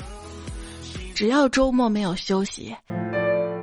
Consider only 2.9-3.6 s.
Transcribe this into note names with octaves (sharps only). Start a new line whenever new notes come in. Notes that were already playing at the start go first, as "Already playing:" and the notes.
Already playing: A2 F3 A3
D5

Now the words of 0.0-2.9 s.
只要周末没有休息，